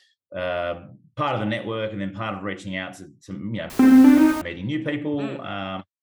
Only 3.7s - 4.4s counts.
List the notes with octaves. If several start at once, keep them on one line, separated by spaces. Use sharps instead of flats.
C4
C4
D4
D#4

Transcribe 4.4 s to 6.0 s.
meeting new people mm.